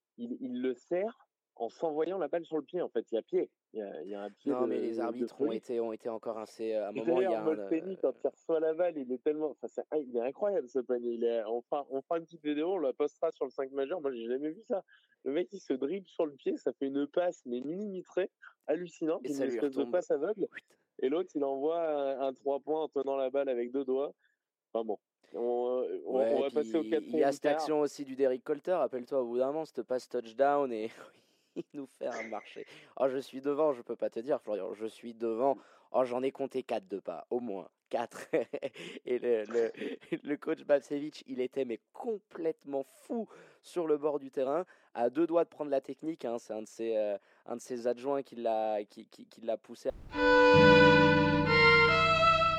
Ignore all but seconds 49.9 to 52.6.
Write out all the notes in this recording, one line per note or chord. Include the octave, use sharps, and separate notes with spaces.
D4 B4
F#2 D#3 G#3
A#4 C6
E5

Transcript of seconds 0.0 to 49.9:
Il, il le sert en s'envoyant la balle sur le pied. En fait, il y a pied. Il y a, il y a un pied. Non, mais les arbitres ont été ont été encore assez. À un moment, il y a Molteni, quand il reçoit la balle, il est tellement. Enfin, c'est... il est incroyable ce panier. Il est... on fera on fera une petite vidéo, on la postera sur le 5 majeur. Moi, j'ai jamais vu ça. Le mec, il se dribble sur le pied, ça fait une passe, mais millimétrée, hallucinante, une espèce de passe aveugle. Et l'autre, il envoie un, 3 points en tenant la balle avec deux doigts. Enfin bon. On, va passer au quatrième. Il y a cette action aussi du Derrick Colter, rappelle-toi au bout d'un moment, cette passe touchdown et il nous fait un marché. Oh, je suis devant, je peux pas te dire, Florian, je suis devant. Oh, j'en ai compté 4 de pas, au moins. 4. et le, le, coach Babsevich, il était mais complètement fou sur le bord du terrain, à deux doigts de prendre la technique. Hein. C'est un, de ses, euh, un de ses adjoints qui l'a qui, qui, qui poussé